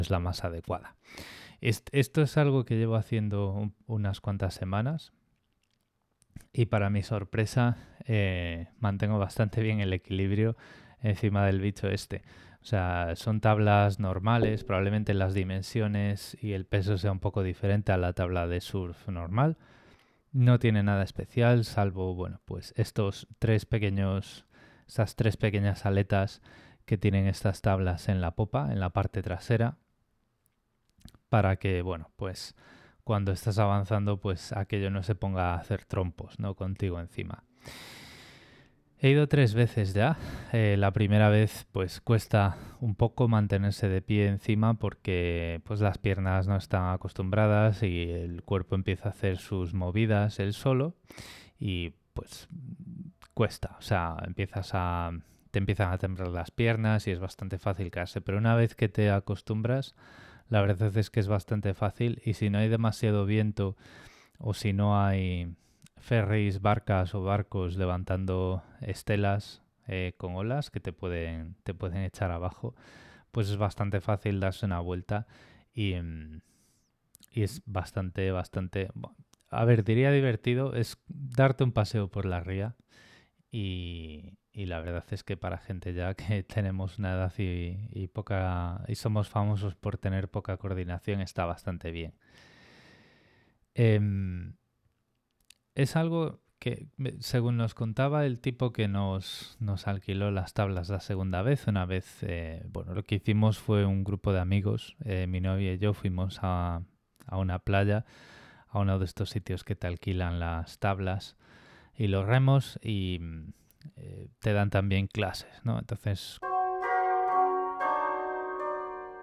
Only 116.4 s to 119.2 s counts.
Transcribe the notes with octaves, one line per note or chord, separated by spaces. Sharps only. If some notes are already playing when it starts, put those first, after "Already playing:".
F#4 C5
F#4 G4 A#4 C5
F#3 C#4
D4 D#4 C5 C#5
D5